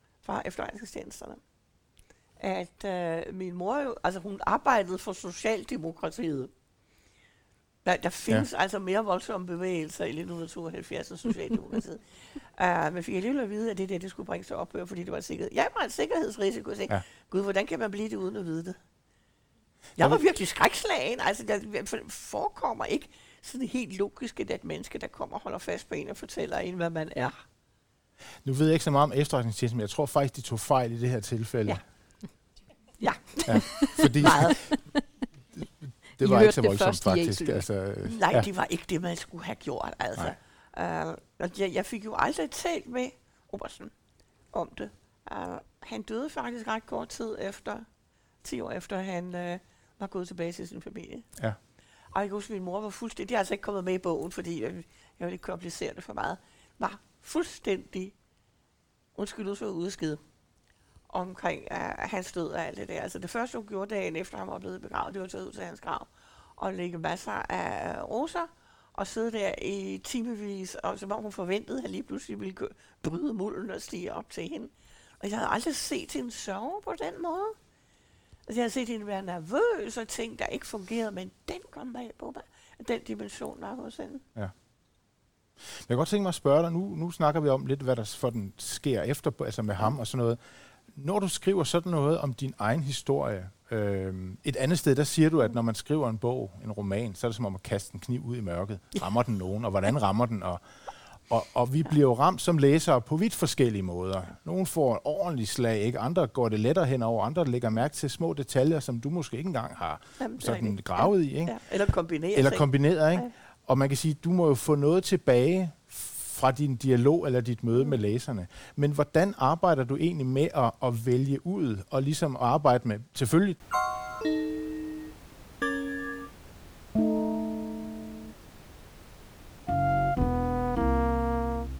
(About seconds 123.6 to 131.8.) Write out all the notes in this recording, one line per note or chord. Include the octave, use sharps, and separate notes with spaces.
D#5 F#5 C6 C#6 E6 F6
D#4 A4
C#4 A#4 D6 G#6 A6
A3 D#4
F#1 F5
E1 B3 D4
C2 A#3 E4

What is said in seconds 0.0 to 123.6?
fra efterretningstjenesterne. At øh, min mor jo, altså hun arbejdede for Socialdemokratiet. Der, der findes ja. altså mere voldsomme bevægelser i 1972 end Socialdemokratiet. uh, men fik lige at vide, at det der, det skulle bringe sig op, fordi det var et sikkerhed. Jeg var en sikkerhedsrisiko. Jeg tænkte, ja. gud, hvordan kan man blive det uden at vide det? Jeg var virkelig skrækslagen. Altså, det forekommer ikke sådan helt logisk, at et menneske, der kommer og holder fast på en og fortæller en, hvad man er. Nu ved jeg ikke så meget om efterretningstjenesten, men jeg tror faktisk, de tog fejl i det her tilfælde. Ja. Ja. ja fordi det, var ikke så voldsomt faktisk. Altså, Nej, ja. det var ikke det, man skulle have gjort. Altså. Uh, jeg, jeg fik jo aldrig talt med Obersen om det. Uh, han døde faktisk ret kort tid efter, 10 år efter han uh, var gået tilbage til sin familie. Ja. Og jeg kan huske, at min mor var fuldstændig, det er altså ikke kommet med i bogen, fordi jeg, jeg vil ikke komplicere det for meget, var fuldstændig, undskyld ud for udskid, omkring uh, hans død og alt det der. Altså det første, hun gjorde dagen efter, han var blevet begravet, det var at tage ud til hans grav og lægge masser af roser, og sidde der i timevis, og så om hun forventede, at han lige pludselig ville bryde mulden og stige op til hende. Og jeg havde aldrig set hende sørge på den måde. Altså, jeg har set hende være nervøs og ting, der ikke fungerede, men den kom bag på mig. Den dimension var hos hende. Ja. Jeg kan godt tænke mig at spørge dig, nu, nu snakker vi om lidt, hvad der for den sker efter, altså med ham og sådan noget. Når du skriver sådan noget om din egen historie, øh, et andet sted, der siger du, at når man skriver en bog, en roman, så er det som om at kaste en kniv ud i mørket. Rammer den nogen, og hvordan rammer den? Og, og, og vi bliver jo ramt som læsere på vidt forskellige måder. Nogle får et ordentligt slag, ikke? andre går det lettere henover, andre lægger mærke til små detaljer, som du måske ikke engang har Jamen, sådan gravet ja. i. Ikke? Ja. Eller kombineret. Eller kombineret, ikke? Ja. Og man kan sige, du må jo få noget tilbage fra din dialog eller dit møde mm. med læserne. Men hvordan arbejder du egentlig med at, at vælge ud og ligesom arbejde med, selvfølgelig